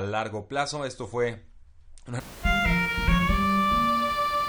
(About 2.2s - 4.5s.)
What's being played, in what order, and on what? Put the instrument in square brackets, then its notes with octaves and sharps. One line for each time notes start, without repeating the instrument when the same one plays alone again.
[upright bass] G3 [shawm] F5
[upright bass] F3 [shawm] A#4
[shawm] A#4
[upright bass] E3
[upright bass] F3 [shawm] C#5
[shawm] C#5
[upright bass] G3 [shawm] D5
[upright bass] A#3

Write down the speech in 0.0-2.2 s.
largo plazo. Esto fue una